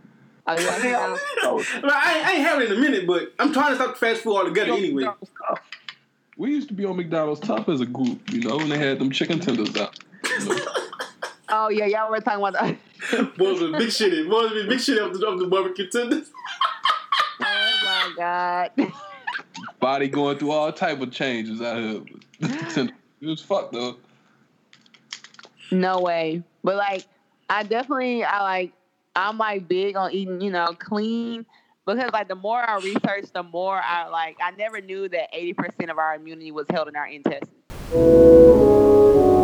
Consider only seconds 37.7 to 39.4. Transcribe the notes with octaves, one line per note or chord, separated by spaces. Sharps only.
C#2 B2 A3 E4 B4
G#2 G#3 C#4 G#4
F#2 D3 G#3 D4 F#4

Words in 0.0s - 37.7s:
Oh, you like McDonald's? Well, I, ain't- I ain't having it in a minute, but I'm trying to stop fast food altogether anyway. We used to be on McDonald's tough as a group, you know, when they had them chicken tenders out. You know? Oh yeah, y'all were talking about that. Boys was big shit. Boys was big shit of the, of the barbecue tenders. oh my god. Body going through all type of changes out here. it was fucked though. No way. But like, I definitely, I like, I'm like big on eating, you know, clean because like the more I research, the more I like. I never knew that 80% of our immunity was held in our intestines.